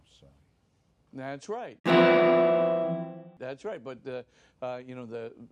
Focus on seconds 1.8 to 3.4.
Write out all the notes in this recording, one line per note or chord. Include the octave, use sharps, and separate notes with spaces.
E3 F3 B3 C4 E4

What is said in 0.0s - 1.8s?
So. That's right.